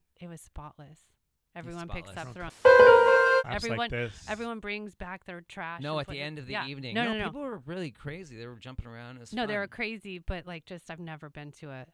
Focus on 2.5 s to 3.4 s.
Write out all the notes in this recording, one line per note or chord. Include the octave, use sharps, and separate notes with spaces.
B4 C5
B4
A#4
C5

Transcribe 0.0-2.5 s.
it was spotless. Everyone picks up their own.